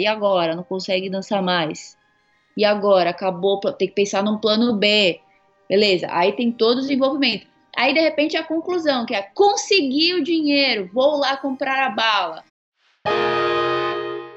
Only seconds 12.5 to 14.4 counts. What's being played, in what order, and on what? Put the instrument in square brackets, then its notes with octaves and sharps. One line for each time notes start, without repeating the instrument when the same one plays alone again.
[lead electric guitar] F4 G#5 [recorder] G#4 [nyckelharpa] A#4 D#5